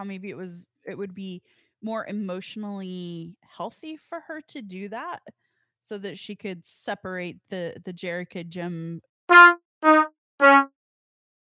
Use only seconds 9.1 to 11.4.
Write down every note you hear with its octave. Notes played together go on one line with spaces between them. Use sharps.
F4
D#4
C#4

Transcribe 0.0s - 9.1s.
maybe it was it would be more emotionally healthy for her to do that so that she could separate the the Jerrica Jem